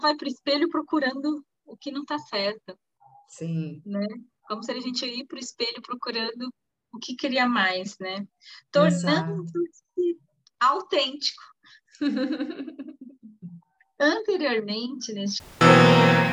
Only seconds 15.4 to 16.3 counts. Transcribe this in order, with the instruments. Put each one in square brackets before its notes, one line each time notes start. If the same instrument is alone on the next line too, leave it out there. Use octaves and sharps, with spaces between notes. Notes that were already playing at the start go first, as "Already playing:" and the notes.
[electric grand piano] B2 E3 E6 [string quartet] F#3 A#3 C4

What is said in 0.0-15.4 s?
vai para o espelho procurando o que não está certo. Sim. Né? Como se a gente ir para o espelho procurando o que queria mais, né? Tornando-se autêntico. Anteriormente, neste